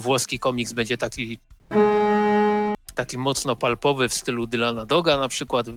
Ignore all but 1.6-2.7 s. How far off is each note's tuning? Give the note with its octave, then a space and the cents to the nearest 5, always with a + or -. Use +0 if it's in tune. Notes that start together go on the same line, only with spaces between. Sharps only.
G#3 +10